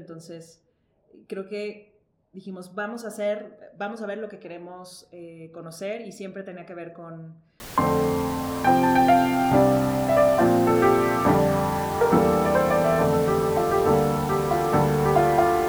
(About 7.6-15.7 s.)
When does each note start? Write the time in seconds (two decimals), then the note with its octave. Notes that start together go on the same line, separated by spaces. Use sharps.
7.77 F2 D3 A3 C4 C6
8.64 C3 F3 C4 G5
8.83 A5
8.95 G5
9.08 F5
9.51 C2 C3 G3 D4
10.09 E5
10.17 D5
10.38 A#2 F3 C4 F4
10.67 A4
10.82 G4
11.25 F2 D3 G3 D4
12.01 A#4
12.12 E2 E3 G3 A#3 D4 A4
12.45 D5
12.55 C5
12.70 D5
12.84 E5
12.99 F2 D3 A3 E5
13.13 A4
13.28 G4
13.42 G4
13.56 F4
13.71 G4
13.86 D2 D3 G3 A#3 A4
14.29 G4
14.50 F4
14.73 D2 D3 G3 A#3 A4
15.05 G4
15.15 F4
15.38 F4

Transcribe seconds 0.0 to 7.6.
entonces creo que dijimos, vamos a hacer, vamos a ver lo que queremos eh, conocer y siempre tenía que ver con